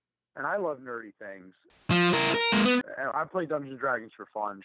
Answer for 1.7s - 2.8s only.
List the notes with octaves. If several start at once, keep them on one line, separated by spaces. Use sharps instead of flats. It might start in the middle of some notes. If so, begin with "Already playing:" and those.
F3
E4 A#4
A#4
G#3 A#3
B3